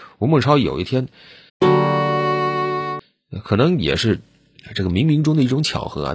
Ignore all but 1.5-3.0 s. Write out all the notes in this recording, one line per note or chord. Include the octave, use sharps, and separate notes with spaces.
D3 F#3 G3 A#3 F#4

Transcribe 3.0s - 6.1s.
可能也是。这个冥冥中的一种巧合啊！